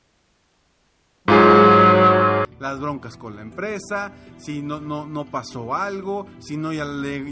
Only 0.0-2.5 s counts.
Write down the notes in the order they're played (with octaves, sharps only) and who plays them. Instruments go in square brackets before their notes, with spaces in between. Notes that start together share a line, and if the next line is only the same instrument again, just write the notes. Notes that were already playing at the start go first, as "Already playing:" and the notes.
[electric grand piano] G#2 F4 G#4 [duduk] F#3